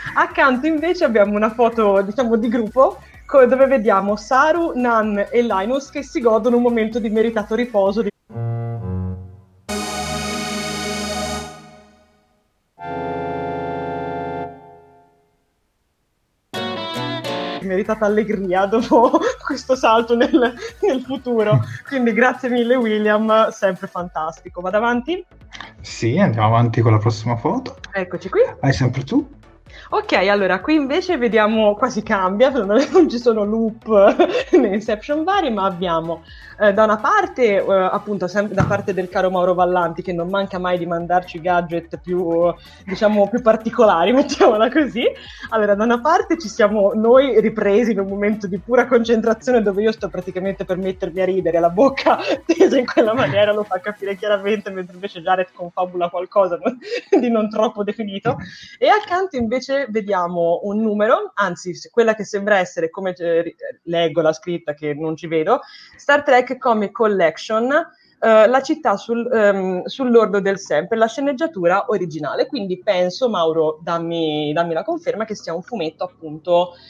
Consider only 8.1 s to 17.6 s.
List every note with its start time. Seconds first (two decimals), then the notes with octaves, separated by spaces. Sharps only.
8.30 A#2
8.81 F#2
9.68 D#2 G#3 D#5 F#5 D#6 C#7
12.80 F2 C#3 E3 F5 G5 A5
16.54 G#2 F#3 A#3 F#4
16.77 E4
16.94 B2 B3 D4
17.24 F#3 D4 F4 A4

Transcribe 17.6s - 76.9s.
meritata allegria dopo questo salto nel, nel futuro. Quindi grazie mille William, sempre fantastico. Vado avanti? Sì, andiamo avanti con la prossima foto. Eccoci qui. Hai sempre tu? Ok, allora qui invece vediamo, quasi cambia, non ci sono loop né Inception vari, ma abbiamo eh, da una parte, eh, appunto, sempre da parte del caro Mauro Vallanti, che non manca mai di mandarci gadget più, diciamo, più particolari, mettiamola così. Allora, da una parte ci siamo noi ripresi in un momento di pura concentrazione dove io sto praticamente per mettermi a ridere, la bocca tesa in quella maniera lo fa capire chiaramente, mentre invece Jared confabula qualcosa di non troppo definito. E accanto invece vediamo un numero, anzi, quella che sembra essere, come eh, leggo la scritta che non ci vedo, Star Trek Comic Collection, eh, la città sul, um, sull'ordo del sempre, la sceneggiatura originale. Quindi penso, Mauro, dammi, dammi la conferma che sia un fumetto appunto